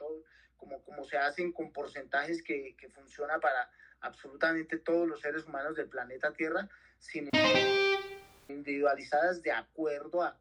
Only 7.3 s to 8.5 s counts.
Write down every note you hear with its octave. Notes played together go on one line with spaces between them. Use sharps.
D#4
C5
G4